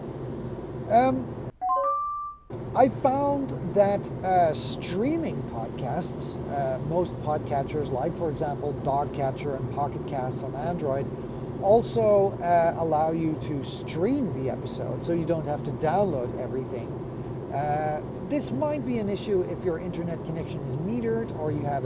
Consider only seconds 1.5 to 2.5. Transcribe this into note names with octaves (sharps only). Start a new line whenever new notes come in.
F#5
C6
C#5
D6